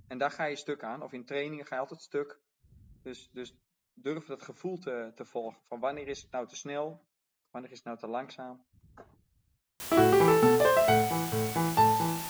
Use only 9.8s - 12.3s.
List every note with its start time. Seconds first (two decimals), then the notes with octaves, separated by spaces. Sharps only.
9.92 E4
9.97 A2 F#4
10.12 G4
10.20 E3
10.28 A4
10.42 B2 A4
10.60 D5
10.65 C5
10.77 E5
10.88 A2 F#5
11.11 E3
11.32 A2
11.56 E3
11.77 A2 A5
12.00 E3